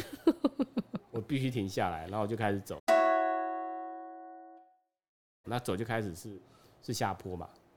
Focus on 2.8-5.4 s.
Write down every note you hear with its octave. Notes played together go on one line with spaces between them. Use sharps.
E4 F#4 C#5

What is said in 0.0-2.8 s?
我必须停下来，然后我就开始走。